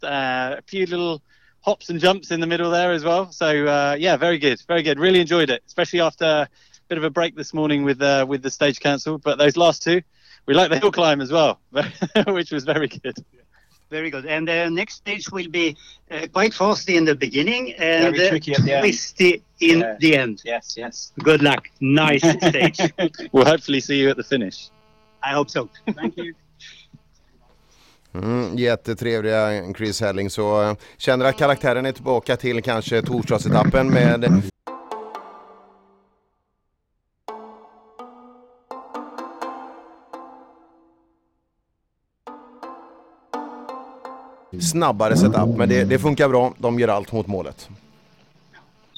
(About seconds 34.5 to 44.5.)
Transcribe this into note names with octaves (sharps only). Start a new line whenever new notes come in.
C4 E4
A3
G3
A3
B3
C4
B3 D4
C4 E4
C4 E4
C4 E4
B3 D4
C4 E4
B3 D4
C4
C4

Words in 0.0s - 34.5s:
Uh, a few little hops and jumps in the middle there as well. So uh, yeah, very good, very good. Really enjoyed it, especially after a bit of a break this morning with uh, with the stage cancelled. But those last two we like the hill climb as well, which was very good. Very good. And the next stage will be uh, quite fast in the beginning and Very tricky at the uh, end. twisty in Yeah. the end. Yes, yes. Good luck. Nice stage. we'll hopefully see you at the finish. I hope so. Thank you. Mm, jättetrevliga Chris Helling så eh, känner att karaktären är tillbaka till kanske torsdagsetappen med